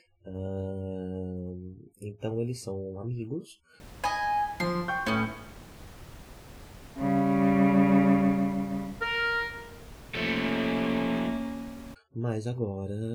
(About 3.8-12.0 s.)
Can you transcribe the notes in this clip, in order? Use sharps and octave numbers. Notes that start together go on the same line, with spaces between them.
D#5 G#5 B5
F3 C6
G5 C#6 G6
A2 B3 C#4
C#3 G3
A#4
F3 A3 A#3 C#4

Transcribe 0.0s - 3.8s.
Uh, então eles são amigos,